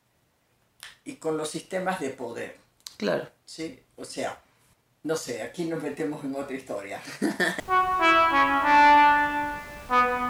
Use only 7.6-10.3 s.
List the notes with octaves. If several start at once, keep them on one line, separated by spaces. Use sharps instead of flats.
F#4
E4
C#4
D4
B3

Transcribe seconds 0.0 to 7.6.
y con los sistemas de poder, Claro. ¿sí? O sea, no sé, aquí nos metemos en otra historia.